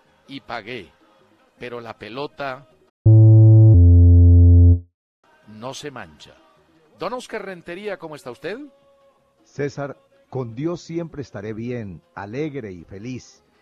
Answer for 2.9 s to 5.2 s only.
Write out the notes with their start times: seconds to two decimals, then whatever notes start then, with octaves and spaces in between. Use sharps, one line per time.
3.06 A2
3.74 F2